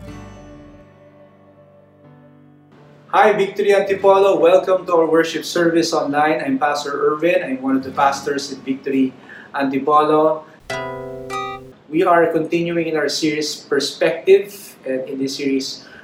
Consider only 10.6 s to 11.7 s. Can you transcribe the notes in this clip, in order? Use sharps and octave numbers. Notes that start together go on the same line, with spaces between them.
C3 B3 E5
G4 D#6